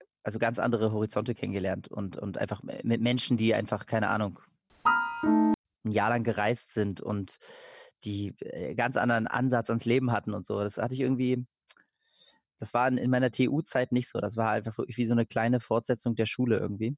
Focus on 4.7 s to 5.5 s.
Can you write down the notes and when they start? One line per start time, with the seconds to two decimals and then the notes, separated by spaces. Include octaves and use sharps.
4.85 A#5 B5 D#6 F6
5.23 A3 D#4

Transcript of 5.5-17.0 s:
ein Jahr lang gereist sind und die äh, ganz anderen Ansatz ans Leben hatten und so. Das hatte ich irgendwie, das war in, meiner TU-Zeit nicht so. Das war einfach wirklich wie so eine kleine Fortsetzung der Schule irgendwie.